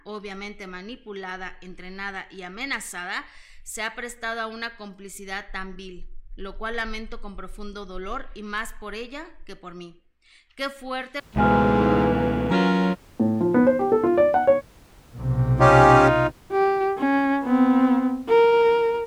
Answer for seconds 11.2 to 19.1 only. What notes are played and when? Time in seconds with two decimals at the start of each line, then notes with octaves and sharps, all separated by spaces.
11.36 C#2 G#2 B2 E3 A#3 E5 G#5 F6
12.51 F#3 C#4 F4 A#4
13.20 A2
13.40 F3
13.54 B3
13.67 C5
13.79 G4
13.92 A4
14.04 F4
14.17 D5
14.34 F#5
14.47 C#5
15.17 B1 C3
15.60 C#4 D#4 F4 G4
16.52 G4
16.98 C#4
17.43 B3 C4
18.29 A#4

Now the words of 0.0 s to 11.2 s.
obviamente manipulada, entrenada y amenazada, se ha prestado a una complicidad tan vil, lo cual lamento con profundo dolor y más por ella que por mí. Qué fuerte